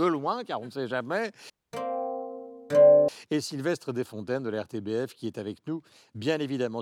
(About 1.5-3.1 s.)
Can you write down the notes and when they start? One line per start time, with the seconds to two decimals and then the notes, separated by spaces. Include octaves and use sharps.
1.73 A#3 C4
2.70 D3 G3 C4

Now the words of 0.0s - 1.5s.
loin, car on ne sait jamais,